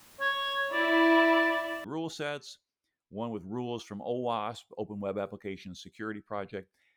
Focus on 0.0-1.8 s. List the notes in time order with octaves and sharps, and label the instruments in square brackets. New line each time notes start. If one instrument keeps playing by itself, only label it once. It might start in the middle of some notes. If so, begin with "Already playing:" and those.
[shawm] C#5
[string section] E4 [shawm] D5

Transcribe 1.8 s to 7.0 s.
rule sets, one with rules from OWASP, Open Web Application Security Project,